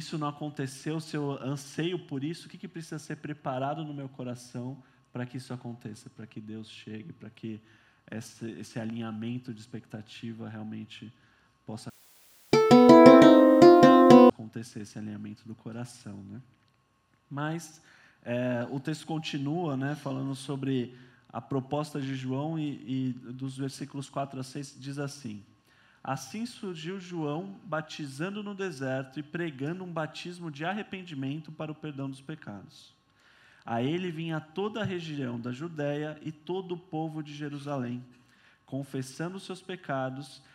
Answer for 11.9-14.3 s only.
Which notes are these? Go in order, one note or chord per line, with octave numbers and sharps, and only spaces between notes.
A4
B3
E4
C4
D#4
F4
C4
B3